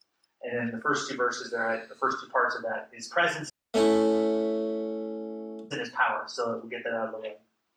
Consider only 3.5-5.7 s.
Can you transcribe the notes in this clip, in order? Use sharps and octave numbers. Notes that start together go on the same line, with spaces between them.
A3 C#4 E4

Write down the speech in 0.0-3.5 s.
And then the first two verses there, the first two parts of that, his presence